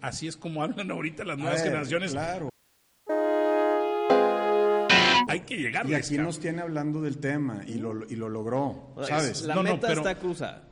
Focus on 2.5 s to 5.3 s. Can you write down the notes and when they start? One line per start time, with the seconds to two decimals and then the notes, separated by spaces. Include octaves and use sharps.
3.10 D#4 F4 G#4
4.10 G#3 C4 B4 F5
4.91 C3 D#3 F#3 C4 F4 B4